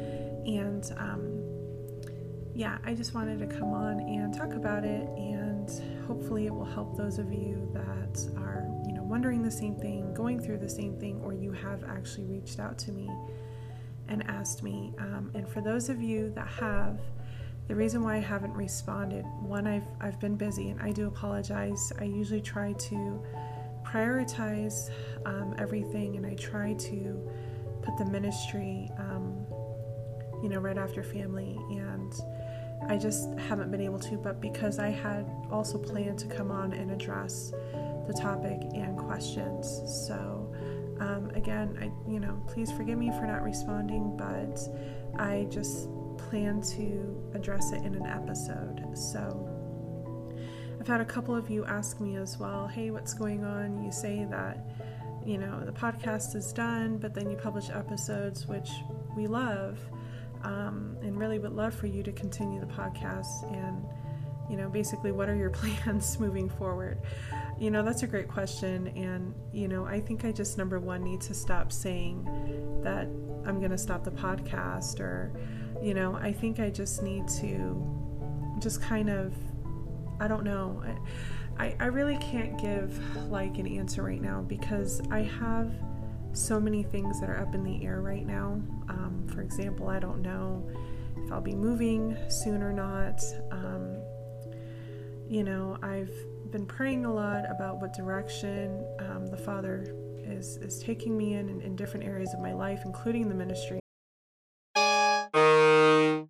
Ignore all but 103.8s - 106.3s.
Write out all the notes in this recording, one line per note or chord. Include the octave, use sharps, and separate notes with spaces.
G#3 D5 G#5
D#3